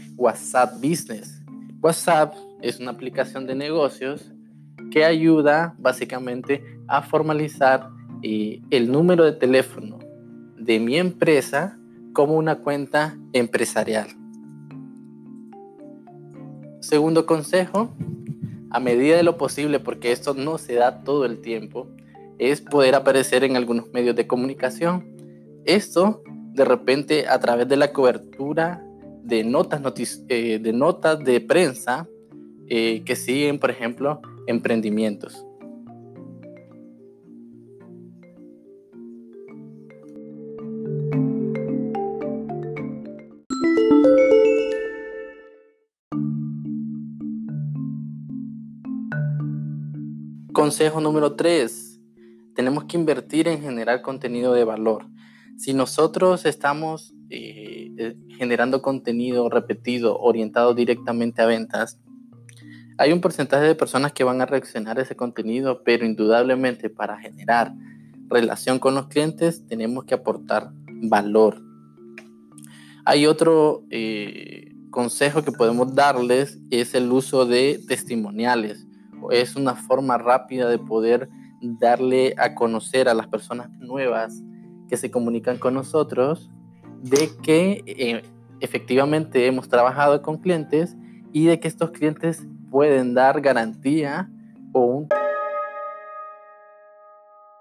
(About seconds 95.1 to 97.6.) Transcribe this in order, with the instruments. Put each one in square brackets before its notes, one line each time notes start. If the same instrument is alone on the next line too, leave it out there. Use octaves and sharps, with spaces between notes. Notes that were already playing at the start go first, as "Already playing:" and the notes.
[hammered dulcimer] G#4 D#5 [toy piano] D5